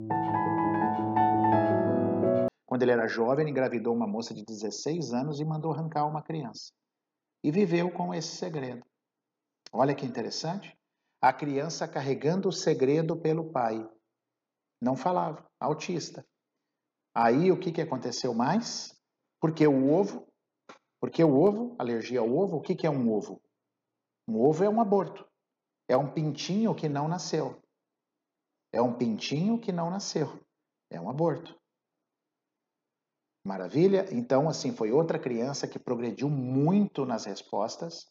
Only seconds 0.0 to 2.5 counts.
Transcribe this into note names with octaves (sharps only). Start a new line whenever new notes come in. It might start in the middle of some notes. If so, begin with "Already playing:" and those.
Already playing: A2
E3 F#5 A5
G#2 A5
G#5 B5
E3
G#5 B5
G#2
G#5
A3 F#5 A5
A2
A3 F#5 A5
A2
A5
G#2 E5 G#5
F#3
B3
B3
B2 C#5 E5